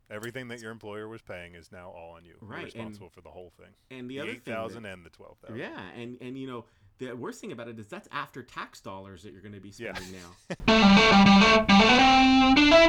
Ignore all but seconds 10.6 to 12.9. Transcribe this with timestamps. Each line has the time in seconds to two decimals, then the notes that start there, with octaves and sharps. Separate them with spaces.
10.68 A3
10.82 G3
10.97 A3
11.12 G3
11.26 G3
11.41 A3
11.69 G3
11.79 A3
11.89 B3
11.99 C4
12.57 D4
12.71 E4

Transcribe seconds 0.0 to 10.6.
Everything that your employer was paying is now all on you. Right, You're and- responsible for the whole thing. And the, the other eight thing, thousand and the twelve thousand. yeah, and and you know the worst thing about it is that's after tax dollars that you're going to be Yeah. spending now.